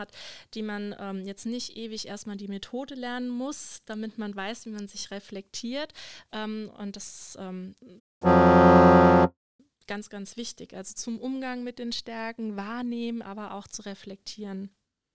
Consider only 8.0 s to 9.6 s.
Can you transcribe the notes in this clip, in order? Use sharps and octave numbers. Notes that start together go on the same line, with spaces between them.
F2 F3 F#3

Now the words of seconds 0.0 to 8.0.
hat, die man ähm, jetzt nicht ewig erstmal die Methode lernen muss, damit man weiß, wie man sich reflektiert. Ähm, und das ist ähm,